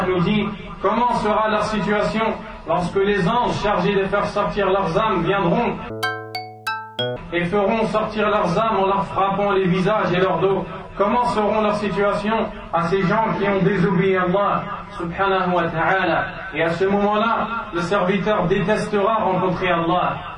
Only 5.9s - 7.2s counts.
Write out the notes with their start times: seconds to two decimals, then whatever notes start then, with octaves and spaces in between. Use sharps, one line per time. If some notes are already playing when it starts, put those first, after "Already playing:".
Already playing: A2
6.03 F#5 C6 E6 G6
6.35 F#5
6.67 A5 E6 G6
6.99 B2 B4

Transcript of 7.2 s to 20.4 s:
et feront sortir leurs âmes en leur frappant les visages et leur dos, comment seront leurs situations à ces gens qui ont désobéi à Allah subhanahu wa ta'ala? Et à ce moment-là, le serviteur détestera rencontrer Allah